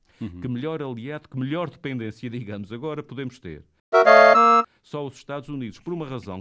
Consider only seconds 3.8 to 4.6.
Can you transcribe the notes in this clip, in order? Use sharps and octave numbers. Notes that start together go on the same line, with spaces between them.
F#4 A#4 E5
A3 C#5 D#5 F5
A#3 E6